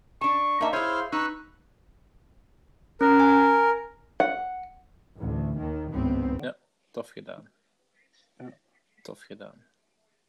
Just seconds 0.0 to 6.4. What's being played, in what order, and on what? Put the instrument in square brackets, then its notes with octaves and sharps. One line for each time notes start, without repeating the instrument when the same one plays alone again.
[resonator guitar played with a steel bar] D4 A5 [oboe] C#6
[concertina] A#3 D4 [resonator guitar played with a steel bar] D#4 E5
[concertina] E4 C5 F5 [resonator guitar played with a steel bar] G#4 C#5 [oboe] C6
[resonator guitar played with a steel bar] D#4 [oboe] B4 [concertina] C#6 E6 F#6
[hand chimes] C#4 [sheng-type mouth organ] A#4
[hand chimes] G#5
[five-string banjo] F#5
[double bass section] A1 D2
D#2 D#3
G#1 C#2 G2 B3 C4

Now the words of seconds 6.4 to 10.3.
Ja, tof gedaan. Tof gedaan.